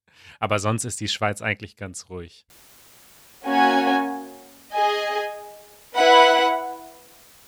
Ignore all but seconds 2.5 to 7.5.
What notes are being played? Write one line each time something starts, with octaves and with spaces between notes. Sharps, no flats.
A#3 C#4 F#4 C#5 G#5
G#4 D#5 G#5
E4 B4 F#5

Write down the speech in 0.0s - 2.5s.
Aber sonst ist die Schweiz eigentlich ganz ruhig.